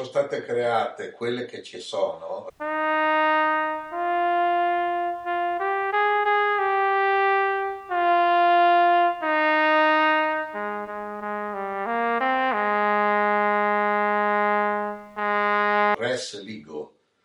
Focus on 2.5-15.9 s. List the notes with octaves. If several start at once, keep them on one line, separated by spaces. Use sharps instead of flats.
D#4
F4
F4
G4
G#4
G#4
G4
F4
D#4
G#3
G#3
G#3
G3
A#3
C4
G#3
G#3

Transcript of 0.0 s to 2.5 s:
state create, quelle che ci sono,